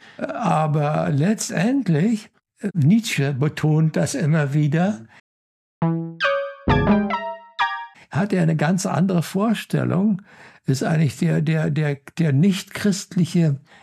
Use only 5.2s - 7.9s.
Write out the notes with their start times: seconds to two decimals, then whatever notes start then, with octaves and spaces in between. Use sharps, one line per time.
5.82 E3
6.20 C#5 D6 D#6 F#6 G6
6.67 G#1 E2 C#3 A5 D6 G#6
6.87 G3 G#3 G5
7.10 E5 A#5
7.59 G5 A#5 D6 G#6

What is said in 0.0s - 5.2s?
aber letztendlich, äh, Nietzsche betont das immer wieder,